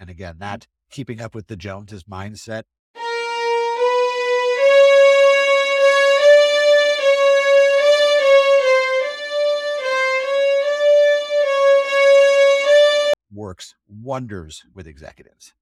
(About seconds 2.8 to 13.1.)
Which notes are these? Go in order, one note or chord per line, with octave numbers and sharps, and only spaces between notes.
A#4
B4
C#5
C#5
D5
C#5
D5
C#5
C5
D5
C5
C#5
D5
C#5
C#5
D5